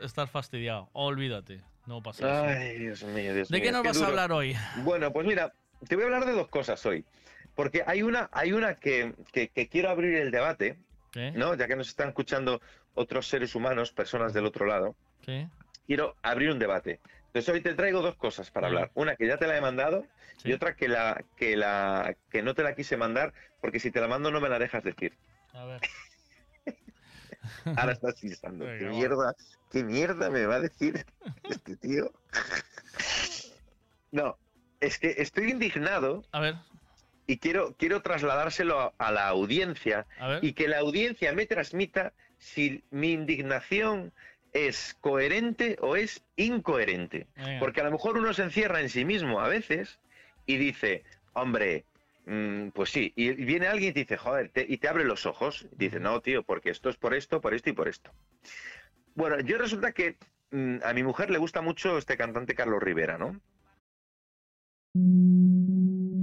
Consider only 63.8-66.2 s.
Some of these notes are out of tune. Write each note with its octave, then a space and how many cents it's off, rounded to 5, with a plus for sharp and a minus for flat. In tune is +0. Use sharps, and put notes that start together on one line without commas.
F#3 -35
F#3 +15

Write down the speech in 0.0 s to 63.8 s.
estás fastidiado. Olvídate. No pasa eso. Ay, Dios mío, Dios ¿De mío, qué nos vas a hablar hoy? Bueno, pues mira, te voy a hablar de dos cosas hoy. Porque hay una, hay una que, que- que quiero abrir el debate, ¿Qué? ¿no? Ya que nos están escuchando otros seres humanos, personas del otro lado. ¿Qué? quiero abrir un debate. Entonces hoy te traigo dos cosas para hablar. Una que ya te la he mandado y otra que la que la que no te la quise mandar porque si te la mando no me la dejas decir. A ver. Ahora estás pensando, Venga, qué va. mierda, qué mierda me va a decir este tío. No, es que estoy indignado. A ver. Y quiero, quiero trasladárselo a, a la audiencia y que la audiencia me transmita si mi indignación es coherente o es incoherente. Venga. Porque a lo mejor uno se encierra en sí mismo a veces y dice, hombre, mm, pues sí, y y viene alguien y te dice, joder, te- y te abre los ojos. Y dice, no, tío, porque esto es por esto, por esto y por esto. Bueno, yo resulta que mm, a mi mujer le gusta mucho este cantante Carlos Rivera, ¿no?